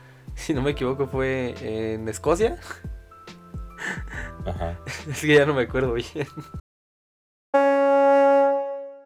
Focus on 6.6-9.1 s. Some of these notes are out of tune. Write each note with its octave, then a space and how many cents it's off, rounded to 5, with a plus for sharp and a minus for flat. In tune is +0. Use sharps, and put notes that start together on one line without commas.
C#4 +5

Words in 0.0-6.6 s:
Si no me equivoco, fue en Escocia. Ajá. Es que ya no me acuerdo bien.